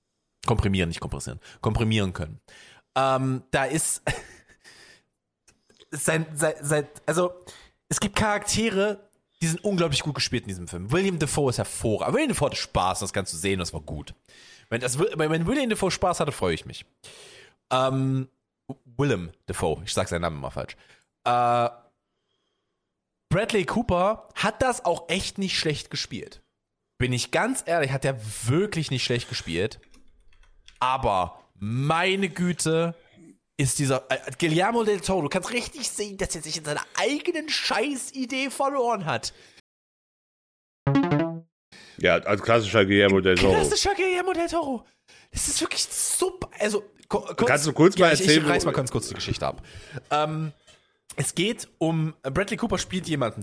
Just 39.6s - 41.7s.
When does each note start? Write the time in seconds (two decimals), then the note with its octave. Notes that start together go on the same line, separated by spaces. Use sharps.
40.87 C#3
40.95 C#4
41.03 F3
41.11 D3
41.19 E3